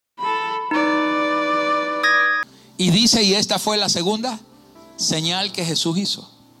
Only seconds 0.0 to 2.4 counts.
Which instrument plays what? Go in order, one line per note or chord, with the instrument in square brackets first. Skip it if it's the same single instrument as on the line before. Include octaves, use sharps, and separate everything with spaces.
[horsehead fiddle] A4 B5
[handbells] D#4 [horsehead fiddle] B4 D5
[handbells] D#6 G#6 A#6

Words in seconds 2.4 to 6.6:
Y dice, y esta fue la segunda señal que Jesús hizo.